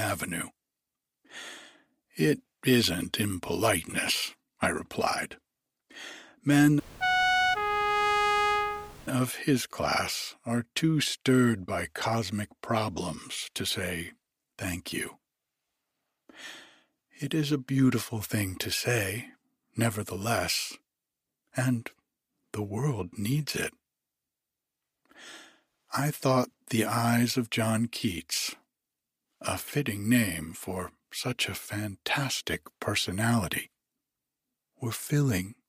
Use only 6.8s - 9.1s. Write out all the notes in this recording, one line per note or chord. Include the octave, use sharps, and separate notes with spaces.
F#5
G#4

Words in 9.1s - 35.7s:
of his class are too stirred by cosmic problems to say thank you. It is a beautiful thing to say, nevertheless, and the world needs it. I thought the eyes of John Keats, a fitting name for such a fantastic personality, were filling